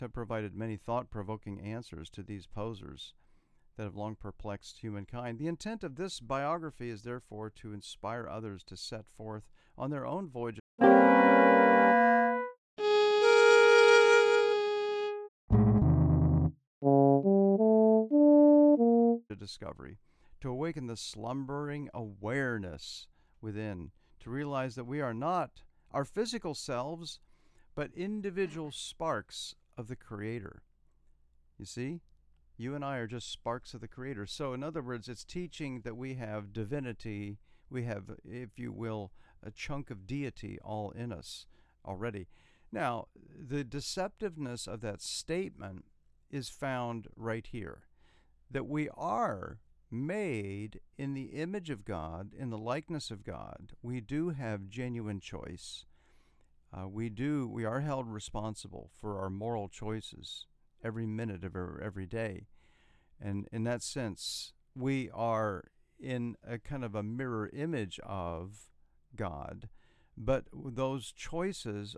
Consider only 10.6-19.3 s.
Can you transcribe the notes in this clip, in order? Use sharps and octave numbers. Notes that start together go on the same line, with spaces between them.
G3 A#3 C4 C#4 G4 A#4 B4
G#4
A#4
B1 A2 G#3
E2 C3 D#3
C#3
G3
A3
D4
A#3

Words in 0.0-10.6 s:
have provided many thought provoking answers to these posers that have long perplexed humankind. The intent of this biography is therefore to inspire others to set forth on their own voyage